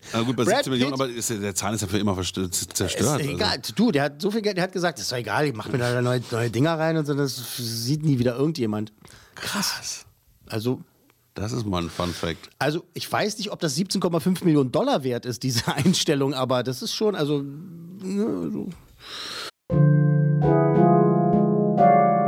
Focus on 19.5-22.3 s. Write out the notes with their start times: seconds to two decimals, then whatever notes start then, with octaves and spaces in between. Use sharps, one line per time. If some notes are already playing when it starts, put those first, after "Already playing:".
19.70 D3 F3 C5
20.42 E4 G#4 B4 F#5
20.74 F3 G3 G#3 F4 G#4
21.33 G#3
21.78 F#3 G4 C#5 D5 F5 F#5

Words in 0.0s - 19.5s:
Na gut, bei Brad 17 Millionen, aber ist, der Zahn ist ja für immer verstö- Ist zerstört. also. egal. Du, der hat so viel Geld, der hat gesagt, ist doch egal, ich mach mir da neue, neue Dinger rein und so, das sieht nie wieder irgendjemand. Krass. Also, Das ist mal ein Fun Fact. also ich weiß nicht, ob das 17,5 Millionen Dollar wert ist, diese Einstellung, aber das ist schon, also, ne, so.